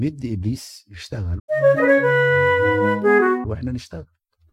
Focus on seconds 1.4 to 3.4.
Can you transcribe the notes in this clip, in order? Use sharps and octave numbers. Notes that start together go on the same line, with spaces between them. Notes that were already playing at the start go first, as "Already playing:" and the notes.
C#3 D#5
C#5
C#4 D#5
B4
C#5
C#3 B4
F#2
G#2
G#3
B3 G#4
F#4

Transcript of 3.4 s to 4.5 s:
وإحنا نشتغل.